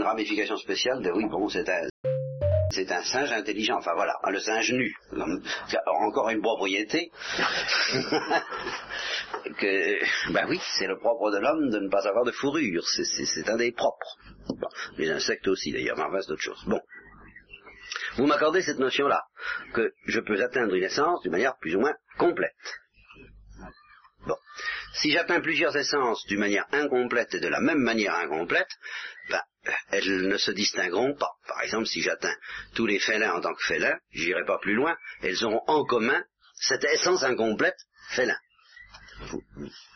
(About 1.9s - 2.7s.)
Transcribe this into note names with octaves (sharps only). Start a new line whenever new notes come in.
C#3 C5
F#2 D5
D#5